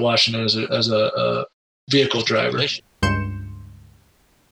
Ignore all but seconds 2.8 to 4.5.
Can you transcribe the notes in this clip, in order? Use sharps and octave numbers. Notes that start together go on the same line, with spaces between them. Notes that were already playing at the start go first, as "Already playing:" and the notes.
C#2 G2 C6 G6 C#7 E7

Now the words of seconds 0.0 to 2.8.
of Washington as a as a, a vehicle driver.